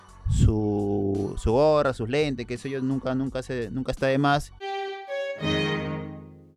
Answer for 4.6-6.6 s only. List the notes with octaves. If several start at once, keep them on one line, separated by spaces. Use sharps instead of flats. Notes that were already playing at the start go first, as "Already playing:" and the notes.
Already playing: G4
C#5
F2 D#3 G#3 D#5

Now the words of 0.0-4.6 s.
su, su gorra, sus lentes, que eso yo nunca nunca se, nunca está de más.